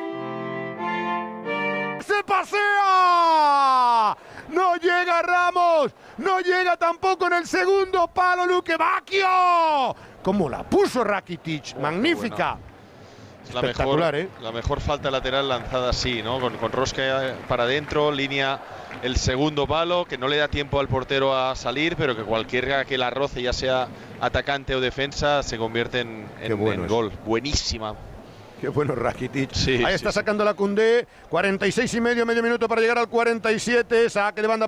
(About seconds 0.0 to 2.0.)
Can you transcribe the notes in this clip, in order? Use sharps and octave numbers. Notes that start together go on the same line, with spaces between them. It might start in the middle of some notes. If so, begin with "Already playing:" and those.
Already playing: E4 G4
C3 F3 A3
A2 F3 A3 F4 A4
D3 G3 A#4 D5